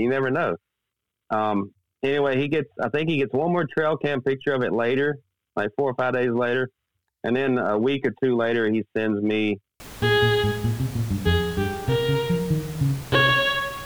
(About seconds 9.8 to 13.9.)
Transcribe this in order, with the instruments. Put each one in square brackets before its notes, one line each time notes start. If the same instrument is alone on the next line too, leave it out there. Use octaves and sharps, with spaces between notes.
[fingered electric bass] A#2 [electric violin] G#4
[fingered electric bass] A#2
G#2
A#2
C3
A#2
G2
[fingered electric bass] F2 [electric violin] G#4
[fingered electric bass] G2 [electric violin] G4
[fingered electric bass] C3 [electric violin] A#4
[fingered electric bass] C#3
F3
D#3
C#3
[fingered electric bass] C3 [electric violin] C#5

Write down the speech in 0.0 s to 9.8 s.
You never know. Um, anyway, he gets. I think he gets one more trail cam picture of it later, like four or five days later, and then a week or two later, he sends me.